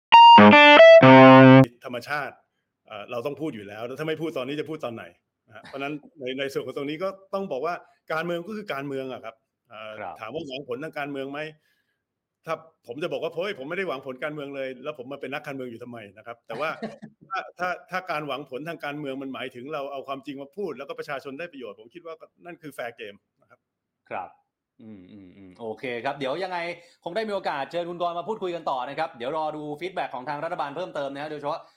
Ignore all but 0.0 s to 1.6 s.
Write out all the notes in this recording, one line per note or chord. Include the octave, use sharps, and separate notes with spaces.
A#5
G#2
D4
E5
C3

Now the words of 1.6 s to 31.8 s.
ธรรมชาติเอ่อเราต้องพูดอยู่แล้วแล้วถ้าไม่พูดตอนนี้จะพูดตอนไหนนะฮะเพราะฉะนั้นในในส่วนของตรงนี้ก็ต้องบอกว่าการเมืองก็คือการเมืองอะครับเอ่อครับถามว่าหวังผลทางการเมืองไหมถ้าผมจะบอกว่าเฮ้ยผมไม่ได้หวังผลการเมืองเลย แล้วผมมาเป็นนักการเมืองอยู่ทำไมนะครับ แต่ว่า ถ้าถ้าถ้าการหวังผลทางการเมืองมันหมายถึงเราเอาความจริงมาพูด แล้วก็ประชาชนได้ประโยชน์ผมคิดว่าก็นั่นคือ fair game นะครับ ครับอืมอืมอืมโอเคครับ เดี๋ยวยังไง คงได้มีโอกาสเชิญคุณกรณ์มาพูดคุยกันต่อนะครับ เดี๋ยวรอดู feedback ของทางรัฐบาลเพิ่มเติมนะครับโดยเฉพาะ